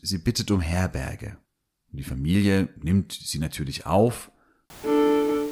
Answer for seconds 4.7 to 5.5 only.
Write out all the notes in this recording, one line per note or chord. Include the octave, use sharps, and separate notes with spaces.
D4 A4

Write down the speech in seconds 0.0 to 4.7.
sie bittet um Herberge. Die Familie nimmt sie natürlich auf,